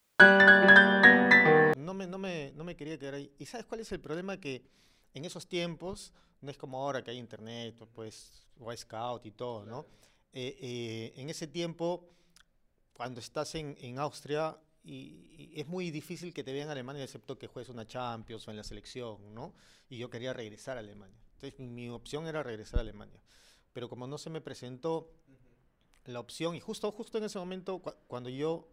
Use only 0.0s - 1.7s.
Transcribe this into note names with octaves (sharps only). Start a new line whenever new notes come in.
G3 F#6 G#6
A6
F#6 G#6
G3
G#6
G6 A6
B3 G#6 A#6
A6 B6
D#3